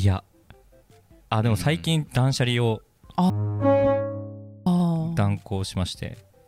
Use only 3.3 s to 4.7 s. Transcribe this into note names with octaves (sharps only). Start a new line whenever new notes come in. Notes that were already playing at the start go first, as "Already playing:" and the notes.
Already playing: G#2
C#4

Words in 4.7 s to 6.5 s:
断行しまして、